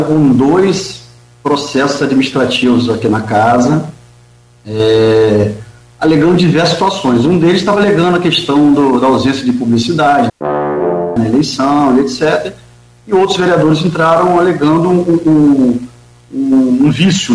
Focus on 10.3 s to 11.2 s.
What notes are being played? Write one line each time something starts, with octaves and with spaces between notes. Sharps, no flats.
D2
F2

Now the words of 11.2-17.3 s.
na eleição, etc. E outros vereadores entraram alegando um, um, um, um vício